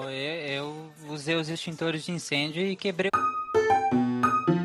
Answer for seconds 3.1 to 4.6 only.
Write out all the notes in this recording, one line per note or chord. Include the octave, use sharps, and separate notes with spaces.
D#6
A4
G5
B2
D#6
F3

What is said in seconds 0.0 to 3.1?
eu, eu usei os extintores de incêndio e quebrei